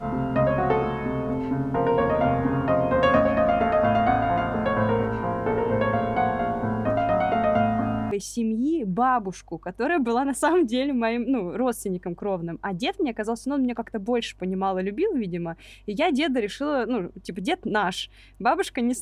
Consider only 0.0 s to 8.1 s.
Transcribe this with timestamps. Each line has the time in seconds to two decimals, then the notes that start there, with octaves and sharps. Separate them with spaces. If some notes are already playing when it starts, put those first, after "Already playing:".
Already playing: C#2 F3 A3 F5
0.12 C3
0.35 C#2 D#5
0.47 C#5
0.58 F3 F#4
0.70 A4
0.82 A3
1.05 C3
1.28 F1
1.51 C#3
1.74 F3 A#4
1.87 A#4
1.98 D#2 C#5
2.10 D#5
2.21 F1 F5
2.45 C#3
2.68 F3 D#5
2.91 D#2 C5
3.03 C#5
3.14 A1 D#5
3.25 C#5
3.37 F3 D#5
3.49 F5
3.60 A3 F5
3.72 D#5
3.83 A2 F5
3.95 F5
4.06 A1 F#5
4.22 F5
4.30 F3
4.37 F5
4.54 A3
4.66 C#5
4.76 A2 C5
4.89 A#4
5.00 A#1
5.23 F3
5.46 A#1 A4
5.58 A#4
5.70 A2 C5
5.81 C#5
5.93 A#1 F5
6.16 F3 F#5
6.39 A#1 F5
6.63 A2
6.85 A1 D#5
6.97 F5
7.09 F#3 D#5
7.20 F#5
7.32 A3 F5
7.44 D#5
7.55 A2 F5
7.79 A1